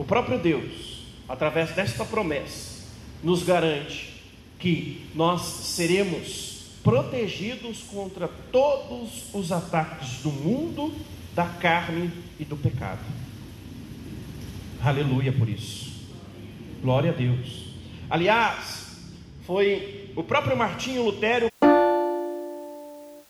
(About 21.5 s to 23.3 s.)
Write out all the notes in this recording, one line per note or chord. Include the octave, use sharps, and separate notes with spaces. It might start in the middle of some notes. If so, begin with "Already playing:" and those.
D4 F4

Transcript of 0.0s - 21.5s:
próprio Deus, através desta promessa, nos garante que nós seremos protegidos contra todos os ataques do mundo, da carne e do pecado. Aleluia por isso. Glória a Deus. Aliás, foi o próprio Martinho Lutero